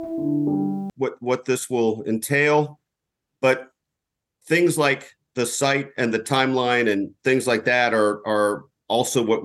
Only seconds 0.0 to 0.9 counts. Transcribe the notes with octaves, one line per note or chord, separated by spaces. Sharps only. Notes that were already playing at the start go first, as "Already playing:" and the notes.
Already playing: E4
D3
G3